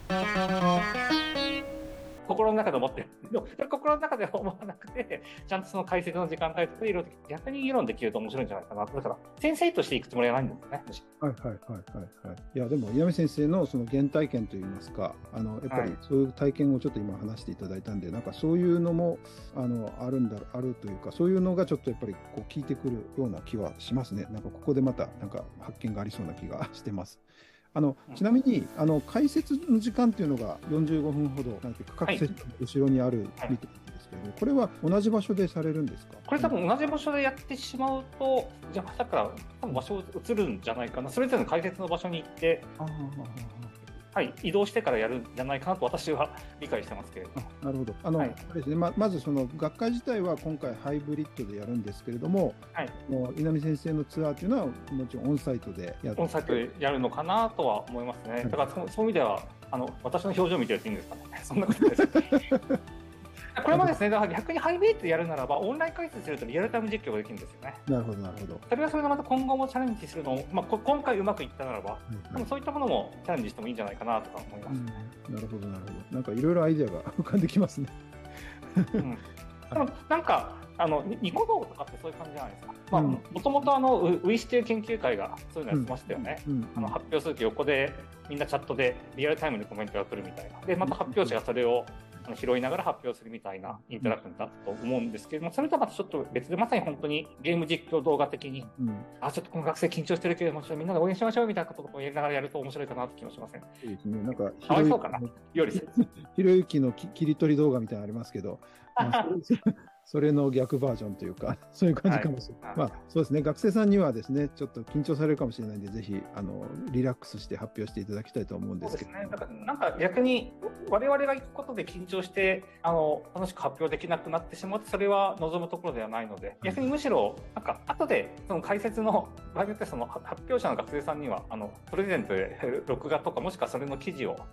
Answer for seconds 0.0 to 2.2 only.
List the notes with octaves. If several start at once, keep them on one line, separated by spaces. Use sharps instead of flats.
F#3
G#3
F#3
F#3
F3
G#3
B3
D#4
C#4